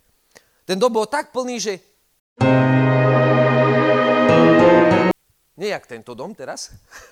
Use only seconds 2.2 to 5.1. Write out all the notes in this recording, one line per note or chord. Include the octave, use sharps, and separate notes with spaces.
C3 B3 D#4 G#4 C5 D#5
E3
F3
F#3